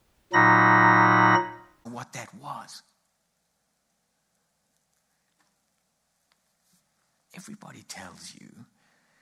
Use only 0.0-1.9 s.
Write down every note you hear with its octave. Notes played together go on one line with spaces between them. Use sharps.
A#2 F#3 D#4 B5 A#6